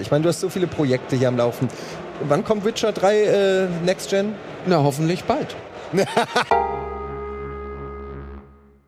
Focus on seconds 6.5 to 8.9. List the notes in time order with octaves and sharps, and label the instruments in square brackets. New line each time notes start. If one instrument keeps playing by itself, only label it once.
[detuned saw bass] C#2 [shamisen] G4 A#4 [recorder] G#4 [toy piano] F5 G#5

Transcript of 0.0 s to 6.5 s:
Ich meine, du hast so viele Projekte hier am Laufen. Wann kommt Witcher 3 äh, Next Gen? Na, hoffentlich bald.